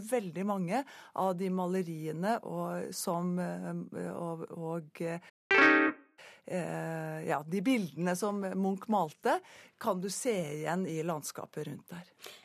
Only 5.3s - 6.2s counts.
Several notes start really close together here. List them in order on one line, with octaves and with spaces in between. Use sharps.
G4 A4 C#4 D#4